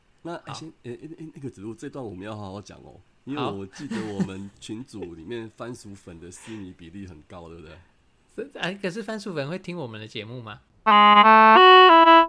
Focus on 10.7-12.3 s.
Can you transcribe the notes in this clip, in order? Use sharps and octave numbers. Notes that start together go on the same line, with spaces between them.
A3
G#3
G#3
A3
F#4
E4
E4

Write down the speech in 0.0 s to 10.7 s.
那、欸好先诶诶诶，那个子路这段我们要好好讲哦，因为我记得我们群组里面番薯粉的私迷比例很高，对不对？是哎，可是番薯粉会听我们的节目吗？